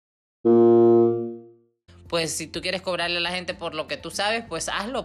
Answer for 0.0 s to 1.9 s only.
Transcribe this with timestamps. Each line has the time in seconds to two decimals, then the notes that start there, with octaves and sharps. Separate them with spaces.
0.46 A#2